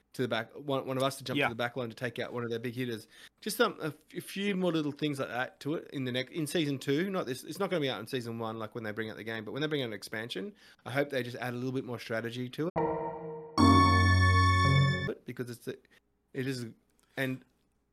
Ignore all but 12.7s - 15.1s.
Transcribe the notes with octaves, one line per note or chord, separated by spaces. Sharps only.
E3 A#4
F#2 D#3 A#3 C#4 C#6 A6
C#3